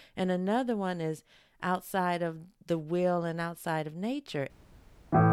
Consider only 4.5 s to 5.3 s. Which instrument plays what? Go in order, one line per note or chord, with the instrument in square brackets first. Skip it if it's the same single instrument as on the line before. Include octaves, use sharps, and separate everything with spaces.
[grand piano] A2 E3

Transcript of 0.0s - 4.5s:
and another one is outside of the will and outside of nature.